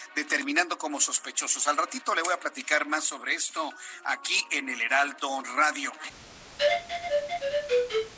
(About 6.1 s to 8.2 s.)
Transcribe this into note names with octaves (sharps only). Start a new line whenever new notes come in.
D5
F5
F5
F5
D5
F5
C#5
D5
B4
A4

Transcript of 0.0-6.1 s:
determinando como sospechosos. Al ratito le voy a platicar más sobre esto aquí en el Heraldo Radio.